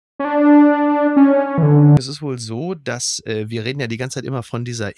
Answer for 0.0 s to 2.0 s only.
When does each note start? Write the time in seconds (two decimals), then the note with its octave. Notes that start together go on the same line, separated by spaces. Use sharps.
0.20 C#4
0.25 D4
1.17 C#4
1.58 E3
1.63 D3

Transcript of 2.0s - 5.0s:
Es ist wohl so, dass äh, wir reden ja die ganze Zeit immer von dieser